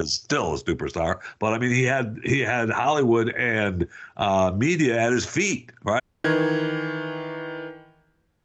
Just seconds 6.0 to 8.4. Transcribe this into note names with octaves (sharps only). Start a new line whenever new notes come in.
D#3 E3 G#6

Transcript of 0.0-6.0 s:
is still a superstar. But I mean, he had he had Hollywood and uh, media at his feet, right?